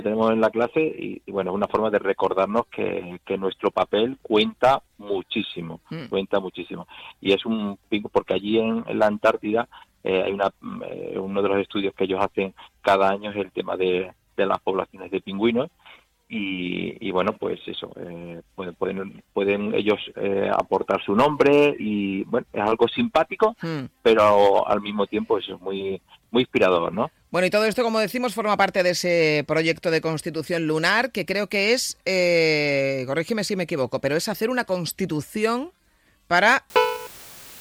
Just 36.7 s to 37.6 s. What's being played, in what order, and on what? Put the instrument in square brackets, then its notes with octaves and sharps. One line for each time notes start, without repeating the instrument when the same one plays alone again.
[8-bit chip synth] A4 B4